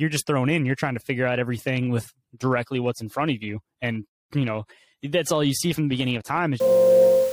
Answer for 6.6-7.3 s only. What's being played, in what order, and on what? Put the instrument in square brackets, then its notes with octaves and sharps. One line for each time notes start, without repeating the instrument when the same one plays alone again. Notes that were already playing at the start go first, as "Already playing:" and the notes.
Already playing: [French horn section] A#2 F#3 A#3 C5